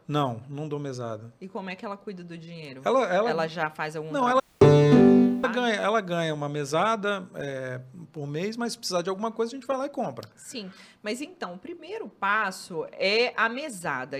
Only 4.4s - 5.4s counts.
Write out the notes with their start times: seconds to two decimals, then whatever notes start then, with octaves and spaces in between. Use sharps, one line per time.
4.61 D3
4.92 G3 B3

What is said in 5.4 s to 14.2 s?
ela ganha, ela ganha uma mesada é, por mês, mas se precisar de alguma coisa, a gente vai lá e compra. Sim, mas então, o primeiro passo é a mesada.